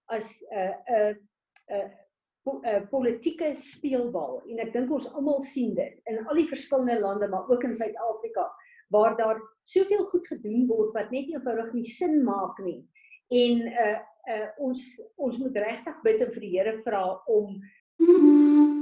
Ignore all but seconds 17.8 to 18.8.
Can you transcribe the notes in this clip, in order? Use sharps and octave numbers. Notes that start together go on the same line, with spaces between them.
E4
F4
F#4
D4